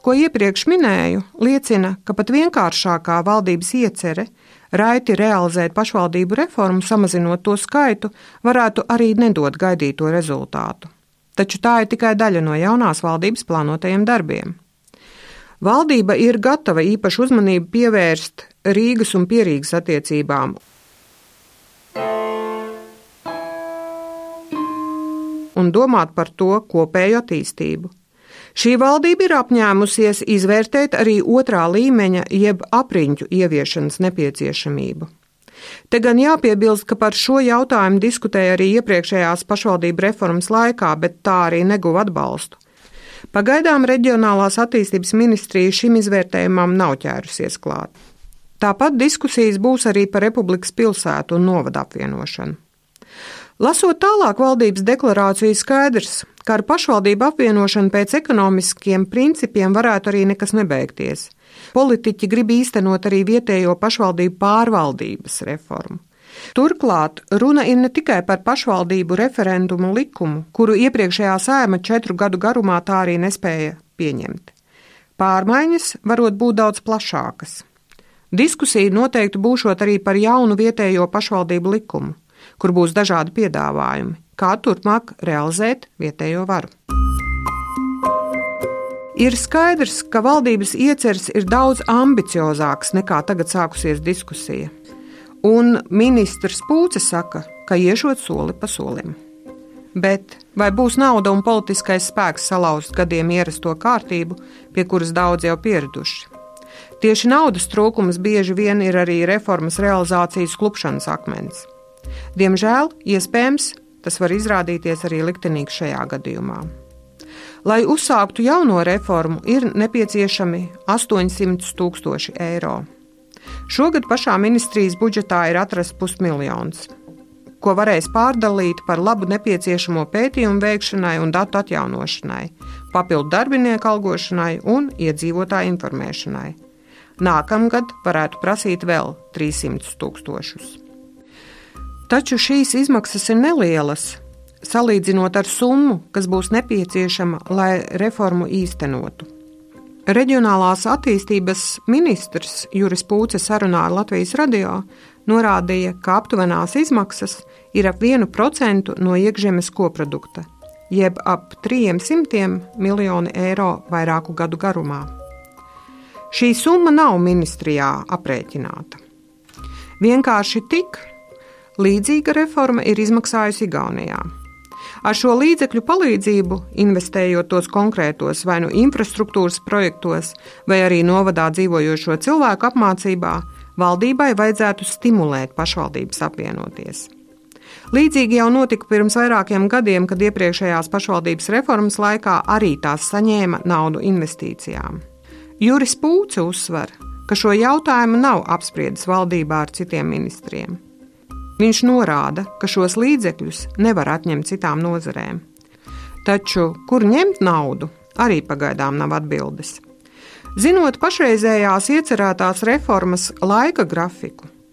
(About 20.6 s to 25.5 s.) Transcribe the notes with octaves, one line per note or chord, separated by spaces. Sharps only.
A3 E4 F4 C5 D#5 E5 G5
E4 G#5
D#4 C6